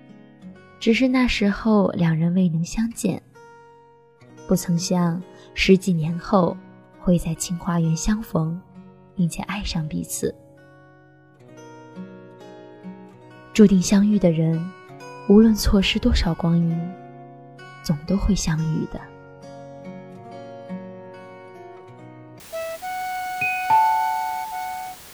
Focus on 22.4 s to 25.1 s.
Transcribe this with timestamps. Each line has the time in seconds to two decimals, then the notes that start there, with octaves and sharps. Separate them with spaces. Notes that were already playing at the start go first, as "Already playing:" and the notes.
22.52 E5
22.82 F#5
23.41 D#7
23.70 A5
24.51 F#5